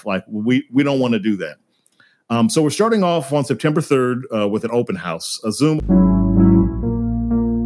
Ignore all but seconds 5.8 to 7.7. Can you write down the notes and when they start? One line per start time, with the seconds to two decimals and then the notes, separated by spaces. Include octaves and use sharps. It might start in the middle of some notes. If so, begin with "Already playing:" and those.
Already playing: G#1
5.88 G#2 F#3 C#4 E4
6.12 G#1
6.35 G#2 F#3 C#4 E4
6.59 A#1
6.83 A#2 A#3
7.07 A#1
7.31 A#2 A#3